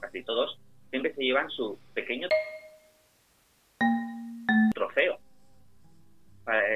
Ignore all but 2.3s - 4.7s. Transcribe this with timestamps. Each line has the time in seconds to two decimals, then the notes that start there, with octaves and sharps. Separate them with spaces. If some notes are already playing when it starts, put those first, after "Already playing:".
2.31 D#5
3.81 A#3
4.49 A3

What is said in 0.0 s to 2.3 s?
casi todos, siempre se llevan su pequeño